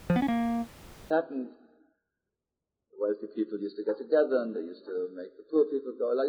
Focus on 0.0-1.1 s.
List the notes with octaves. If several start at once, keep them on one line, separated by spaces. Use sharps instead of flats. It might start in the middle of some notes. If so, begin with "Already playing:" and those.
F3
B3
C#4
A#3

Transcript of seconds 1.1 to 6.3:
happened. Wealthy people used to get together and they used to make the poor people go. Like